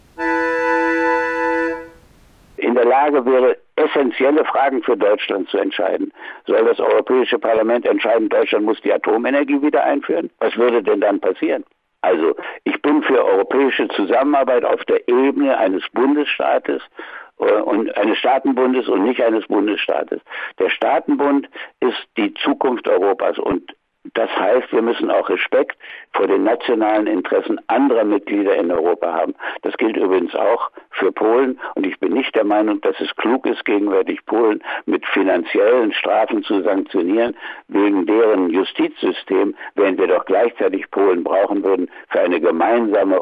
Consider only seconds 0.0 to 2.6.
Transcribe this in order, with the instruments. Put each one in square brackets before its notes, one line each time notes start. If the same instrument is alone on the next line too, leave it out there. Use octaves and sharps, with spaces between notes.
[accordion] E4 B4 A5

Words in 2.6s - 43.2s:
in der Lage wäre, essentielle Fragen für Deutschland zu entscheiden. Soll das Europäische Parlament entscheiden, Deutschland muss die Atomenergie wieder einführen? Was würde denn dann passieren? Also ich bin für europäische Zusammenarbeit auf der Ebene eines Bundesstaates äh, und eines Staatenbundes und nicht eines Bundesstaates. Der Staatenbund ist die Zukunft Europas und das heißt, wir müssen auch Respekt vor den nationalen Interessen anderer Mitglieder in Europa haben. Das gilt übrigens auch für Polen. Und ich bin nicht der Meinung, dass es klug ist, gegenwärtig Polen mit finanziellen Strafen zu sanktionieren, wegen deren Justizsystem, während wir doch gleichzeitig Polen brauchen würden für eine gemeinsame